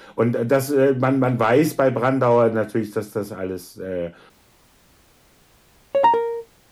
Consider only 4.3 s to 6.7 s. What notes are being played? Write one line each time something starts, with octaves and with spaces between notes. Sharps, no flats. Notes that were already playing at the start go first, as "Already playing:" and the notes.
C#5
A#5
A#4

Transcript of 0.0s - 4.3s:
Und das, äh, man, man weiß bei Brandauer natürlich, dass das alles äh,